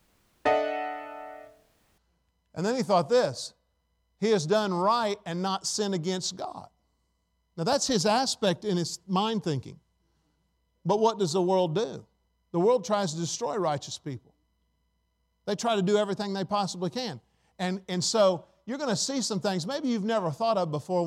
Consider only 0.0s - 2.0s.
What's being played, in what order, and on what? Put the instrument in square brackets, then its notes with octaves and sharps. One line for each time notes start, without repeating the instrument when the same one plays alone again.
[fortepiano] D4 A4 D#5 E5 F#5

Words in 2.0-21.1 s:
And then he thought this He has done right and not sinned against God. Now that's his aspect in his mind thinking. But what does the world do? The world tries to destroy righteous people. They try to do everything they possibly can. And, and so you're going to see some things maybe you've never thought of before